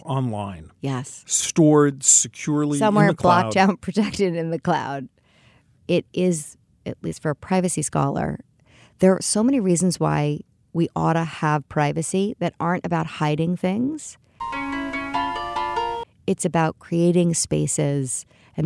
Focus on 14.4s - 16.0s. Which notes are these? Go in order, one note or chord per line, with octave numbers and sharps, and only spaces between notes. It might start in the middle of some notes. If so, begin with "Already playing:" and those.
Already playing: A#5 C6
C#4
E4
C#4
F4 A5 B5
D5
F4 A5 B5
A#4